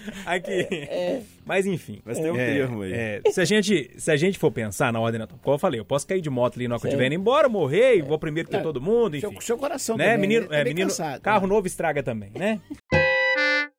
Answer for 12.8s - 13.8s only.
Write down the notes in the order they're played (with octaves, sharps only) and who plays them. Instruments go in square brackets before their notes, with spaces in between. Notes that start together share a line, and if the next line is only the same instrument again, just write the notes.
[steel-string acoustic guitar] C5 G#5 [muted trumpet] B5
[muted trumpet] D4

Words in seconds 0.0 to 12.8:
Aqui. Mas enfim. Mas tem um é, termo aí. é, se, a gente, se a gente for pensar na ordem natural, como eu falei, eu posso cair de moto ali na hora que eu estiver indo embora, morrer, e vou primeiro que todo mundo, enfim. Seu, seu coração né? também, menino, é, é, menino cansado, carro né? novo estraga também, né?